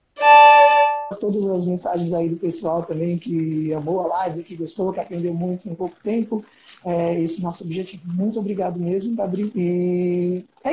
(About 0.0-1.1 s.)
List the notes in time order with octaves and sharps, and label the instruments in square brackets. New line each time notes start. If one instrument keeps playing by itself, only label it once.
[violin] D5 A5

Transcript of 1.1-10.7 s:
a todas as mensagens aí do pessoal também que amou a live, que gostou, que aprendeu muito em pouco tempo. É esse é nosso objetivo. Muito obrigado mesmo, Gabriel. E é